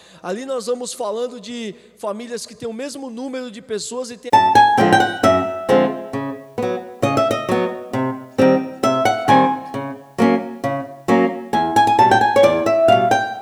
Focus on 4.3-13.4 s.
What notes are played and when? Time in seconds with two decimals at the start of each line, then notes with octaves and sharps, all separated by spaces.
4.32 F#2 A5
4.55 G#5
4.77 D3 F3 G#3 C4 G5
4.92 G5
5.00 F#5
5.23 F#2 E5
5.69 D3 F3 G#3 C4
6.13 C#3
6.58 F#3 B3
7.02 C#3 D#5
7.17 E5
7.31 D#5
7.49 F#3 B3
7.93 C3
8.38 D#3 G3 C4
8.83 C3 E5
9.05 F#5
9.28 D#3 G3 C4 G#5
9.74 C#3
10.18 F#3 A#3 C#4
10.64 C#3
11.08 F#3 A#3 C#4
11.53 E2 G#5
11.76 G#5
11.87 G#5
11.98 B2 G3 A5
12.11 G5
12.21 G#5
12.36 C#5
12.43 E2 D5
12.66 E5
12.88 B2 G3 F5
13.11 G5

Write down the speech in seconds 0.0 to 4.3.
Ali nós vamos falando de famílias que têm o mesmo número de pessoas e têm